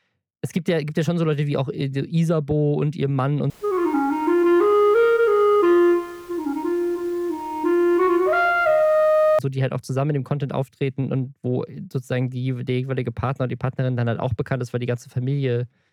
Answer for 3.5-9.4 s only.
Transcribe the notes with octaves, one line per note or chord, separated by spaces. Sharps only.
G#4
F#4
F4
D#4
C#4
D#4
F4
F4
G#4
A#4
A#4
G#4
F4
F4
D#4
C#4
D#4
F4
F4
D#4
F4
F#4
F4
F#4
D#5
F5
D#5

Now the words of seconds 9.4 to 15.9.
so, die halt auch zusammen in dem Content auftreten und wo sozusagen die, der jeweilige Partner oder die Partnerin dann halt auch bekannt ist, weil die ganze Familie